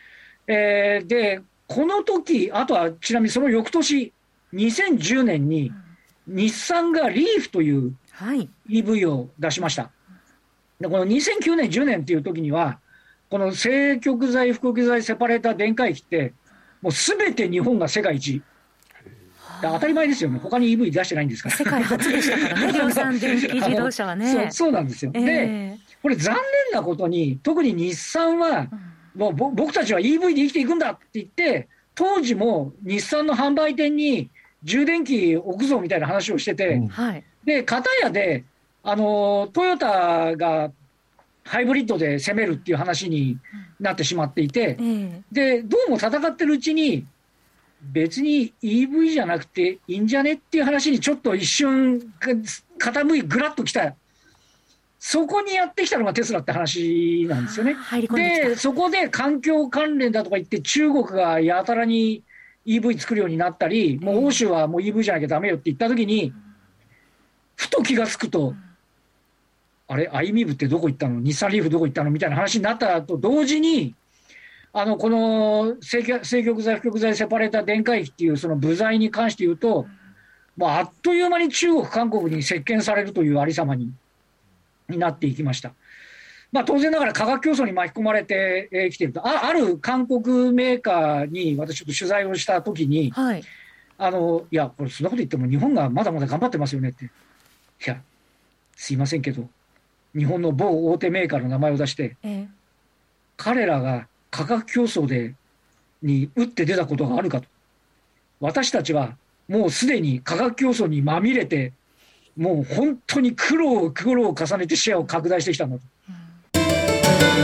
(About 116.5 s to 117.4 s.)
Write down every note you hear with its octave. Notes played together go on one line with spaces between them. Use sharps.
E4 C5
D5
A4
G2 D3 F#3 C#5 A5
D4 B4 F#5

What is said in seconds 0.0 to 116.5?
えー、で、この時、あとはちなみにその翌年、2010年に、うん 日産がリーフという EV を出しました。でこの2009年、10年っていう時には、この正極材、負極材セパレーター電解機って、もうすべて日本が世界一。当たり前ですよね。他に EV 出してないんですから。世界初でしたからね、 量産電気自動車はね。そうそうなんですよ。えー、で、これ残念なことに、特に日産は、もう僕たちは EV で生きていくんだって言って、当時も日産の販売店に 充電器置くぞみたいな話をしてて、うん、で、片やで、あの、トヨタがハイブリッドで攻めるっていう話になってしまっていて、うん、で、どうも戦ってるうちに、別に EV じゃなくていいんじゃねっていう話にちょっと一瞬 傾い、ぐらっときた。そこにやってきたのがテスラって話なんですよね。で、そこで環境関連だとか言って中国がやたらに EV 作るようになったり、もう欧州はもう EV じゃなきゃダメよって言ったときに、ふと気がつくと、あれ、アイミブってどこ行ったの？日産リーフどこ行ったの？みたいな話になったと同時に、あの、この正極材、不極材セパレーター電解機っていうその部材に関して言うと、もうあっという間に中国、韓国に席巻されるというありさまにになっていきました。まあ、当然ながら価格競争に巻き込まれてき、えー、ているとあ、ある韓国メーカーに私ちょっと取材をしたときに、はい、あの、いや、これそんなこと言っても日本がまだまだ頑張ってますよねって。いや、すいませんけど、日本の某大手メーカーの名前を出して、えー、彼らが価格競争で、に打って出たことがあるかと。私たちはもうすでに価格競争にまみれて、もう本当に苦労、苦労を重ねてシェアを拡大してきたんだと。うん